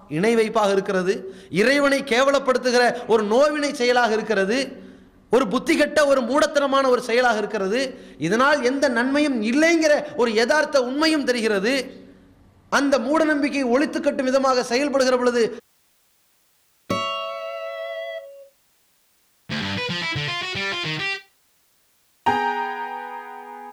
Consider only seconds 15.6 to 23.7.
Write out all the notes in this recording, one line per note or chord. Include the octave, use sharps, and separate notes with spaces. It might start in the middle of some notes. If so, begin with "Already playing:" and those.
C#5 E5
D2
G2
B4
F3
E4
D3
F4
F#4
G3
F4
D#3
G4
B3 G#4 G5 A#5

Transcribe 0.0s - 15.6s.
இணை வைப்பாக இருக்கிறது இறைவனை கேவலப்படுத்துகிற ஒரு நோவினை செயலாக இருக்கிறது ஒரு புத்தி கெட்ட ஒரு மூடத்தனமான ஒரு செயலாக இருக்கிறது இதனால் எந்த நன்மையும் இல்லைங்கிற ஒரு யதார்த்த உண்மையும் தெரிகிறது. அந்த மூட நம்பிக்கையை ஒழித்து கட்டும் விதமாக செயல்படுகிற பொழுது